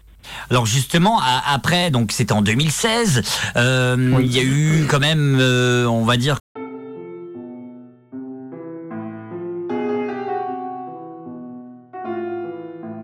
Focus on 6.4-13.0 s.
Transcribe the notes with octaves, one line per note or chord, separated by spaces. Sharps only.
C3 A4
F3
B2
C3
E3
A2
F3
B2 G#4
G#4
G4
F#4
C3
E3
B2
F#4
A2 F4
E3
A2